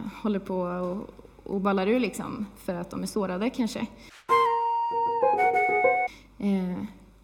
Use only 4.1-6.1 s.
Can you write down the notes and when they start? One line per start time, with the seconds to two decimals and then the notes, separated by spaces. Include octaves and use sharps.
4.29 A#4 C6
4.46 A#5
4.91 A#4
5.06 A#4
5.22 C5 G#5
5.33 G#4
5.37 F#5
5.43 A#4
5.53 G#4 F#5
5.69 G#4
5.84 C5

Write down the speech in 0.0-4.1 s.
håller på och, och ballar ur liksom, för att de är sårade kanske.